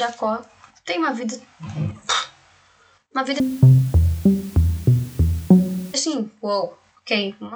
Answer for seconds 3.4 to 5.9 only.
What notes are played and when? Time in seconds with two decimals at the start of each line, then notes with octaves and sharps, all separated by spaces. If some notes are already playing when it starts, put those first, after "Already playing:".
Already playing: C4
3.63 C3
3.94 E2
4.25 G3
4.56 E2
4.87 B2
5.19 E2
5.50 F#3